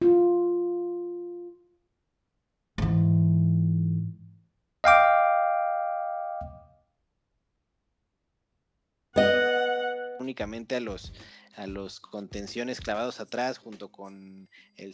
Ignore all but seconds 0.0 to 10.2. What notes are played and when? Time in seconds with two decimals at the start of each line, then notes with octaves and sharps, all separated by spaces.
0.02 F4
2.78 G#2 E3
4.84 D#5 F5 G5 D6
9.16 B3 D#5 F#5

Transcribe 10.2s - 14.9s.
únicamente a los, a los contenciones clavados atrás junto con el